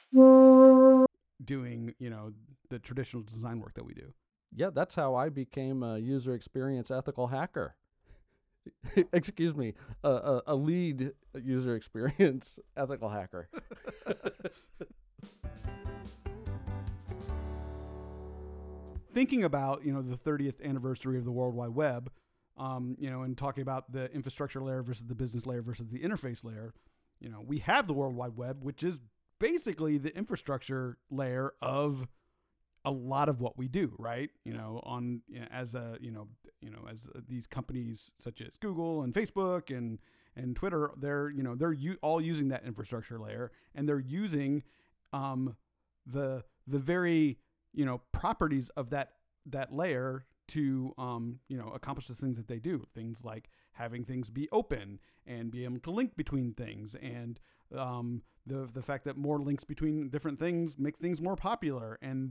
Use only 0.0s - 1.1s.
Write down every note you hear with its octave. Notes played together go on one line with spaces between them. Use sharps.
C4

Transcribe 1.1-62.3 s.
doing you know the traditional design work that we do. Yeah that's how i became a user experience ethical hacker excuse me, a, a, lead user experience ethical hacker. Thinking about you know the 30th anniversary of the World Wide Web, um, you know, and talking about the infrastructure layer versus the business layer versus the interface layer, you know, we have the World Wide Web, which is basically the infrastructure layer of a lot of what we do, right? You know, on you know, as a you know you know as these companies such as Google and Facebook and and Twitter, they're you know they're u- all using that infrastructure layer, and they're using um, the the very you know properties of that that layer to um, you know accomplish the things that they do. Things like having things be open and be able to link between things, and um, the the fact that more links between different things make things more popular, and